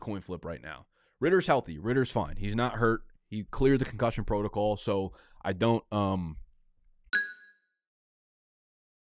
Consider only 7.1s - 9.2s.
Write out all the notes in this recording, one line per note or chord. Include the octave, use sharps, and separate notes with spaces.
F#6 G#6